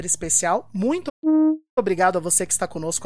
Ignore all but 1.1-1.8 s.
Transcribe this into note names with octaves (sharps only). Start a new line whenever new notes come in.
D#4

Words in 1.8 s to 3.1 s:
obrigado a você que está conosco